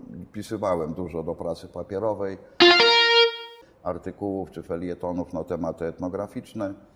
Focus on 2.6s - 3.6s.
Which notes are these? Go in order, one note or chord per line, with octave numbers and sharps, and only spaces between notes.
F4
F5
A#4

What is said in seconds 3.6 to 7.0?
artykułów czy felietonów na tematy etnograficzne.